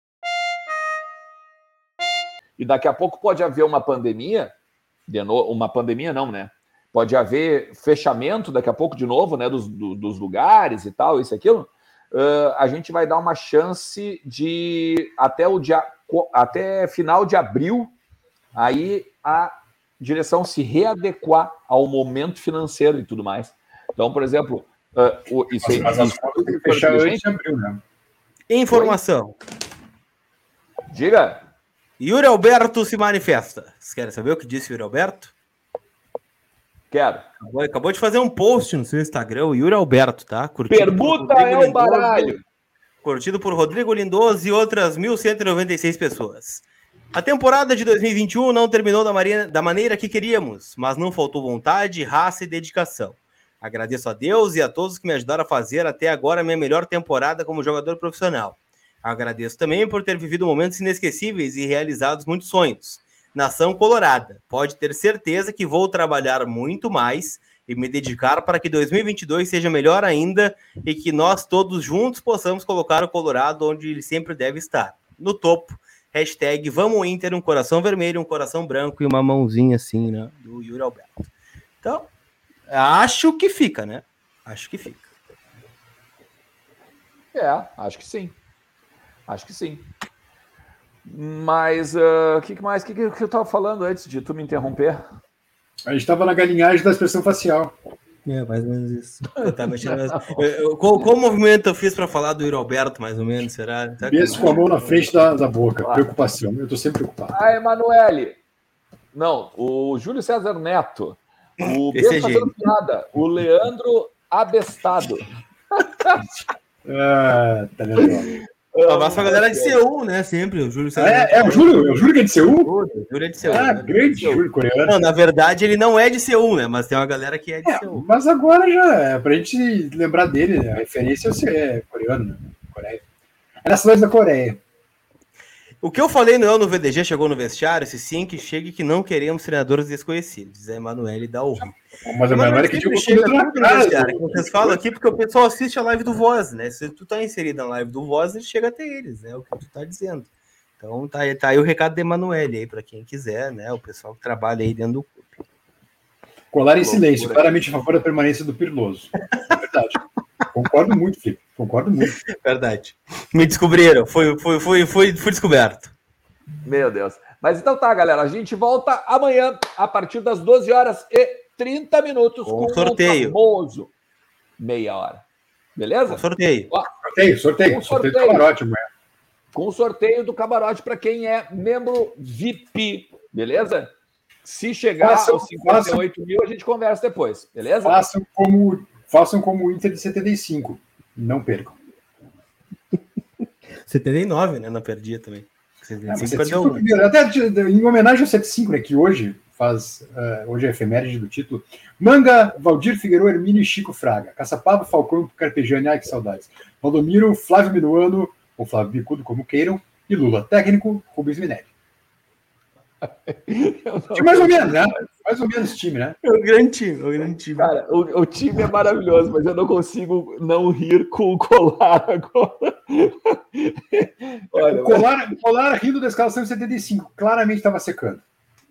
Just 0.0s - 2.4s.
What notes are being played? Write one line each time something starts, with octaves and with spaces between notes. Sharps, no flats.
F5
D#5
F5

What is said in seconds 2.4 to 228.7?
e daqui a pouco pode haver uma pandemia, de uma pandemia não, né? Pode haver fechamento daqui a pouco de novo, né, dos, do- dos lugares e tal, isso aquilo. ãh, a gente vai dar uma chance de até o dia até final de abril aí a direção se readequar ao momento financeiro e tudo mais. Então, por exemplo, ãh, o- isso, aí- Mas as isso- contas tem que fechar gente, antes de abril, né? Informação. Diga. Yuri Alberto se manifesta. Vocês querem saber o que disse Yuri Alberto? Quero. Acabou, acabou de fazer um post no seu Instagram, o Yuri Alberto, tá? Curtido Rodrigo é o Lindoso, baralho. Curtido por Rodrigo Lindoso e outras 1.196 pessoas. A temporada de 2021 não terminou da maneira que queríamos, mas não faltou vontade, raça e dedicação. Agradeço a Deus e a todos que me ajudaram a fazer até agora a minha melhor temporada como jogador profissional. Agradeço também por ter vivido momentos inesquecíveis e realizados muitos sonhos. Nação Colorada, pode ter certeza que vou trabalhar muito mais e me dedicar para que 2022 seja melhor ainda e que nós todos juntos possamos colocar o Colorado onde ele sempre deve estar, no topo. Hashtag Vamos Inter, um coração vermelho, um coração branco e uma mãozinha assim, né? Do Yuri Alberto. Então, acho que fica, né? Acho que fica. É, acho que sim. Acho que sim. Mas o que, que mais? O que, que eu tava falando antes de tu me interromper? A gente estava na galinhagem da expressão facial. É, mais ou menos isso. Eu tava mesmo. Eu- eu- qual, qual movimento eu fiz para falar do Yuri Alberto, mais ou menos? Será? Será que- Mesmo com a mão na frente da, da boca. Preocupação. Eu estou sempre preocupado. Ah, Emanuele. Não, o Júlio César Neto. O Esse é fazendo piada. O Leandro Abestado. Ah, tá vendo? Um abraço pra galera de Seul, né? Sempre, o Júlio. É, é o Júlio? É o Júlio que é de Seul? Júlio é de Seul. Ah, né? grande Júlio coreano. Não, na verdade, ele não é de Seul, né? Mas tem uma galera que é de É, Seul. mas agora já, é pra gente lembrar dele, né? a referência é coreano, né? Coreia. É na cidade da Coreia. O que eu falei no Eu no VDG chegou no vestiário, se sim, que chegue que não queremos treinadores desconhecidos. Zé Emanuele da Urri. Mas a é que tinha chega tudo no vestiário, que vocês falam aqui porque o pessoal assiste a live do Voz, né? Se tu tá inserido na live do Voz, ele chega até eles, né? É o que tu tá dizendo. Então tá, aí- tá aí o recado da Emanuele aí, pra quem quiser, né? O pessoal que trabalha aí dentro do clube. Colar em silêncio, claramente a favor da permanência do Pirloso. É verdade. Concordo muito, Felipe. Concordo muito. Verdade. Me descobriram, foi, foi, foi, foi, foi descoberto. Meu Deus. Mas então tá, galera. A gente volta amanhã a partir das 12 horas e 30 minutos Com com, sorteio. o famoso meia hora. Beleza? Um sorteio. Sorteio, sorteio. Um Sorteio do sorteio. camarote amanhã. Com o sorteio do camarote para quem é membro VIP. Beleza? Se chegar Façam- aos 58 mil, a gente conversa depois. Beleza? Façam como, façam como o Inter de 75. Não percam. 79, né? Não perdia também. Ah, mas 75 75 perdeu foi o um. primeiro. Até de- em homenagem ao 75, né, que hoje faz eh, hoje é a efeméride do título. Manga, Valdir Figueiredo, Hermínio e Chico Fraga. Caçapava, Falcão, Carpegiani, ai que saudades. Valdomiro, Flávio Minuano, ou Flávio Bicudo, como queiram, e Lula. Técnico, Rubens Minelli. Time mais ou menos, né? Mais ou menos time, né? É um grande time, é um grande time. Cara, o, o time é maravilhoso, mas eu não consigo não rir com o colar agora. Olha, O Colar, o Colar rindo da escalação de 75, claramente estava secando.